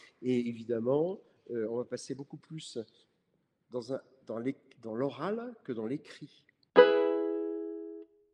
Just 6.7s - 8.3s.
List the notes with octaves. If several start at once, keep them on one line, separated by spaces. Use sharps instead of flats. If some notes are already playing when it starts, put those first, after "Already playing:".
E4 G#4 B4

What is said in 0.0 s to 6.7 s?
Et évidemment, on va passer beaucoup plus dans, un, dans l'oral que dans l'écrit.